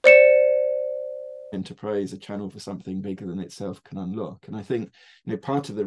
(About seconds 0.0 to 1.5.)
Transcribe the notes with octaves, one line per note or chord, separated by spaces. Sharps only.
C5 D5 C#7 E7